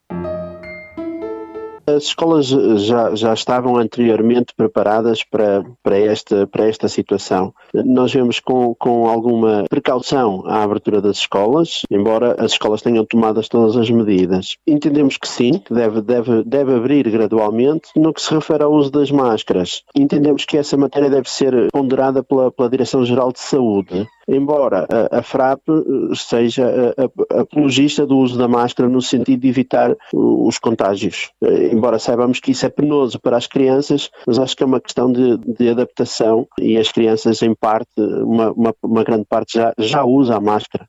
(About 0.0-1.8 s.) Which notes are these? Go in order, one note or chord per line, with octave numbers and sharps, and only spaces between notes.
F2
D#5
C7
E4
A4
A4